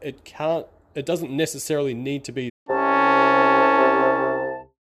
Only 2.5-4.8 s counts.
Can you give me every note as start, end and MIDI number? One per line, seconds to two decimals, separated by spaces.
2.69 4.60 36
2.69 4.60 48
2.69 4.43 61
2.69 4.60 81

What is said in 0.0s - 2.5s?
it can't, it doesn't necessarily need to be